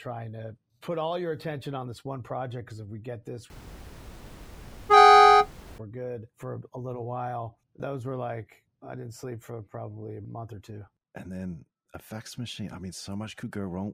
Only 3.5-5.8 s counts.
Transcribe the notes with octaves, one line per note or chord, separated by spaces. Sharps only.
G#4 F#5 G5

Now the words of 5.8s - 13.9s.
we're good for a little while. Those were like, I didn't sleep for probably a month or two. And then a fax machine. I mean, so much could go wrong.